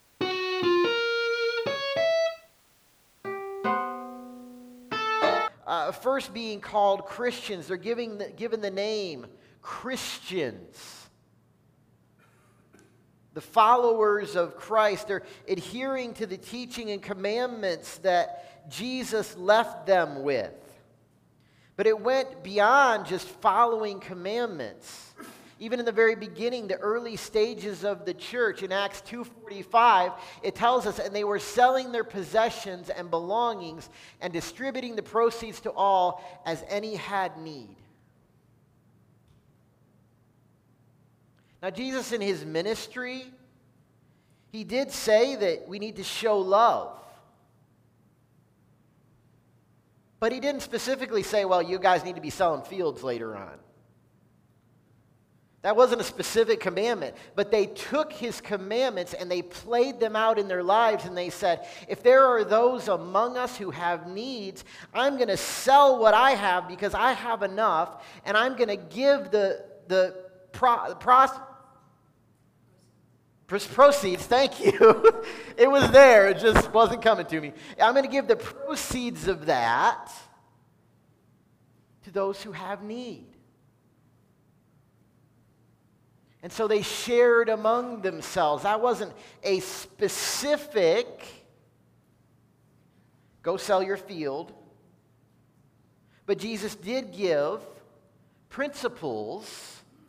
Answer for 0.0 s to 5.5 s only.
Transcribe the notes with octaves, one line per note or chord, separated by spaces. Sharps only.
F#4
F4
A#4
C#5
E5
G4
B3 C5 F#5
A4
G3 F4 G#4 A#4 D#5